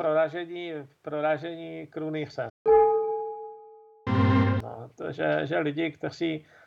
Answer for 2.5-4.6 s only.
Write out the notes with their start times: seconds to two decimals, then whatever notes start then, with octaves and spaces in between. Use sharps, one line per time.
2.66 A4 G#5
4.07 G2 A#2 C4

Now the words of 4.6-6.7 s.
No. To, že, že lidi, kteří